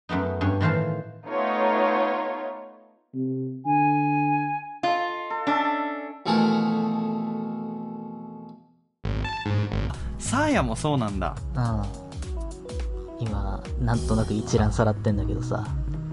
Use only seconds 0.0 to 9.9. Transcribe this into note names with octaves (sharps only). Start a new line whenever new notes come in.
F#2 A3 B3 D#4
G2 C#4 G#5
A2 D#3 E3 C5 F5 A5
A3 B3 D#4 F4 C#5
C3
D3 G#5
F4 A4 D#5
A4
C#4 D4 E5
F2 B2 E3 A3 G#4 A#4
G#1
A5
G#2
G#1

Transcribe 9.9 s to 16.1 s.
あサーヤもそうなんだ。うん今なんとなく一覧さらってんだけどさ。